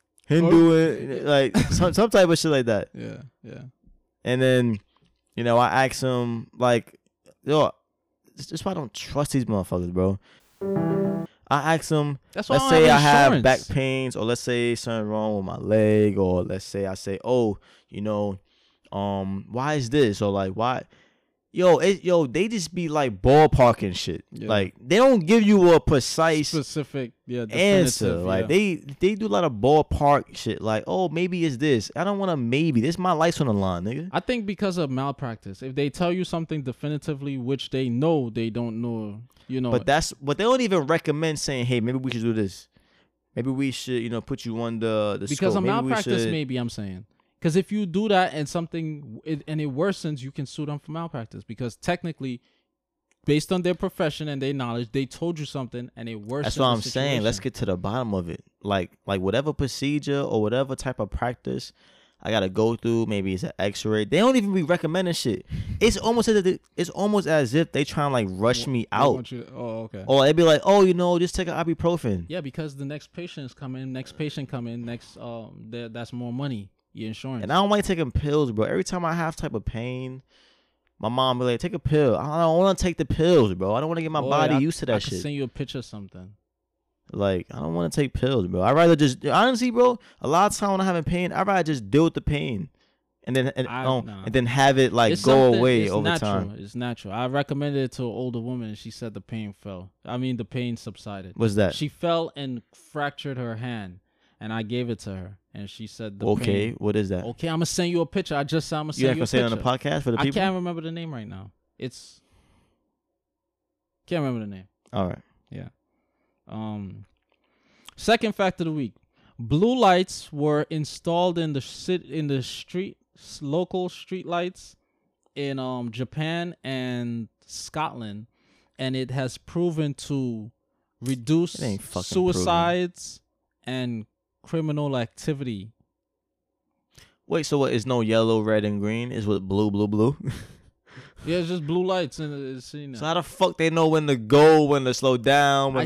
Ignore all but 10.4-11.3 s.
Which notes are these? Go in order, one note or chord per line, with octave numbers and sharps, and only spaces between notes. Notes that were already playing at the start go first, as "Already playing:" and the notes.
G3
E3
G3
E3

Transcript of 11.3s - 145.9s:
I ask them, That's why let's I say don't I have have back pains, or let's say something wrong with my leg, or let's say I say, oh, you know, um, why is this, or like why, yo, it, yo, they just be like ballparking shit. Yeah. Like they don't give you a precise Specific, yeah. answer. Like yeah. they they do a lot of ballpark shit. Like, oh, maybe it's this. I don't want to maybe. This my life's on the line, nigga. I think because of malpractice, if they tell you something definitively, which they know they don't know, you know. But that's but they don't even recommend saying, hey, maybe we should do this. Maybe we should, you know, put you on the the because scope. of Maybe malpractice, should- maybe I'm saying. Because if you do that and something it, and it worsens, you can sue them for malpractice. Because technically, based on their profession and their knowledge, they told you something and it worsens. That's what I'm saying. Let's get to the bottom of it. Like like whatever procedure or whatever type of practice I gotta go through. Maybe it's an X-ray. They don't even be recommending shit. It's almost as if it's almost as if they trying to like rush me out. oh, okay. Or they'd be like, oh, you know, just take an ibuprofen. Yeah, because the next patients come in, next patient coming, next um, that's more money. Your insurance. And I don't like taking pills, bro. Every time I have type of pain, my mom be like, "Take a pill." I don't want to take the pills, bro. I don't want to get my Boy, body I- used to that could shit. send you a picture of something. Like, I don't want to take pills, bro. I rather just honestly, bro. A lot of time when I'm having pain, I rather just deal with the pain, and then and, I- um, nah. and then have it like It's go away over natural. time. It's natural. I recommended it to an older woman, and she said the pain fell. I mean, the pain subsided. What's that? She fell and fractured her hand, and I gave it to her, and she said the okay, pain. what is that? Okay, I'm gonna send you a picture. I just said I'm gonna you send ain't you, gonna say it on the podcast for the people. I can't remember the name right now. It's can't remember the name. All right. Yeah. Um, second fact of the week: blue lights were installed in the sit in the street local street lights in um Japan and Scotland, and it has proven to reduce It ain't fucking suicides and criminal activity. Wait, so what is no yellow, red, and green? Is what blue, blue, blue? Yeah, it's just blue lights the city now. so how the fuck they know when to go, when to slow down, when I